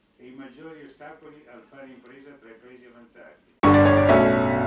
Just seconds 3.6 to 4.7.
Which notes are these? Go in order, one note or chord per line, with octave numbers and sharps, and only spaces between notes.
G1 G2 D3 C#6
D5
C#5
D5
B1 B2 A3 C#4 E5